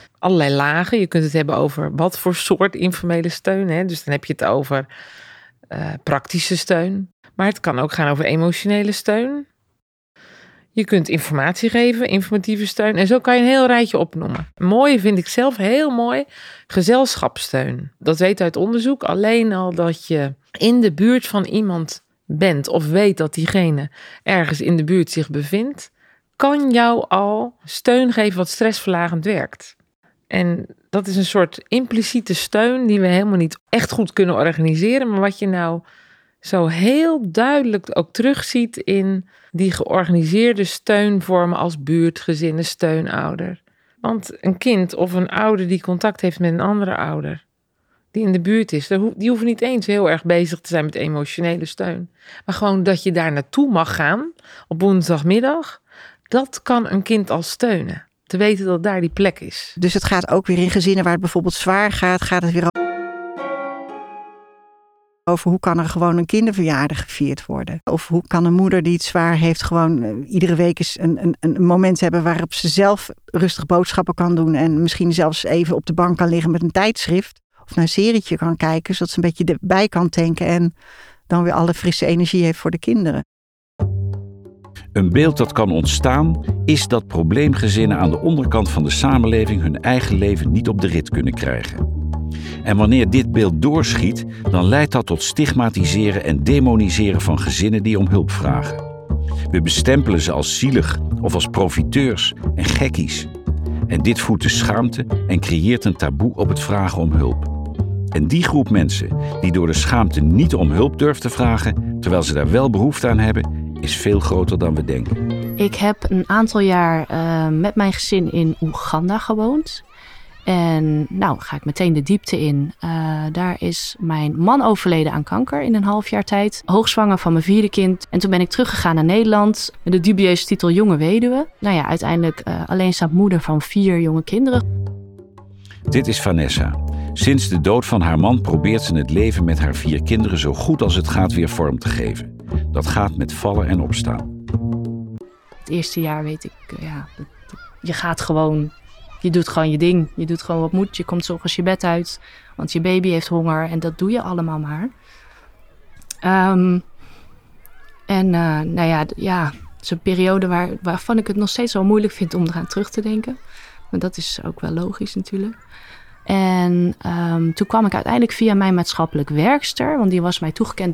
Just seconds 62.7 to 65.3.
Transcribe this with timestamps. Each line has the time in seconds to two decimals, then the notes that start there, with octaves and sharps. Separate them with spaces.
62.75 F4 F#4 A#4
63.36 C#4 E4 C#5 G5
63.89 G#4 G#5